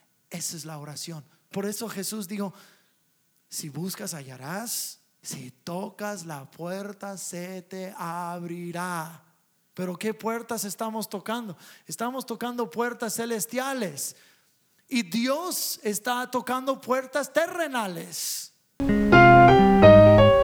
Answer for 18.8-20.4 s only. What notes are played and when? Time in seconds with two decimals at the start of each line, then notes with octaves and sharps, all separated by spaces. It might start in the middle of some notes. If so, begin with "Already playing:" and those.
Already playing: C#4
18.89 G#3
19.12 C3 F4 F5
19.36 C4
19.48 G4 G5
19.59 G3
19.82 G#2 D#4 D#5
20.06 G4
20.18 C#5